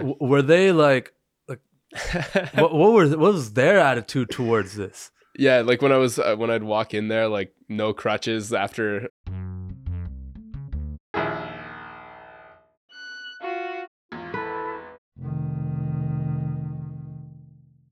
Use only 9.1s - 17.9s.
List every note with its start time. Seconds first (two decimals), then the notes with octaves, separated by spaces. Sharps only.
9.27 F#2
9.69 C3
9.86 F2
10.05 C2
10.35 A3
10.54 C#3
10.72 D2
11.14 A#1 D#2 E4 G#4
12.92 F#6
13.41 F4 F#4
14.12 G#1 E2 F4
14.34 E4 A4 B4
15.19 F1 D#3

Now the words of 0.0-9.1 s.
w- were they like what, what were what was their attitude towards this? Yeah like when i was uh, when i'd walk in there like no crutches after